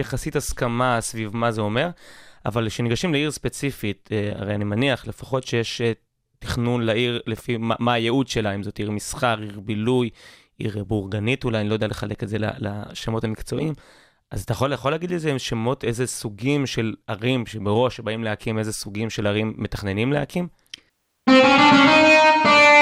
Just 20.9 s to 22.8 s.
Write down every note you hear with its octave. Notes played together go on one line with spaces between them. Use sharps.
C4
C#4
D4
C#4
D#4
D4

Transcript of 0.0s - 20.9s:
יחסית הסכמה סביב מה זה אומר, אבל כשניגשים לעיר ספציפית, אה, הרי אני מניח לפחות שיש אה, תכנון לעיר לפי מה, מה הייעוד שלה, אם זאת עיר מסחר, עיר בילוי, עיר בורגנית אולי, אני לא יודע לחלק את זה לשמות המקצועיים. אז אתה יכול, יכול להגיד לי איזה שמות, איזה סוגים של ערים שבראש שבאים להקים, איזה סוגים של ערים מתכננים להקים?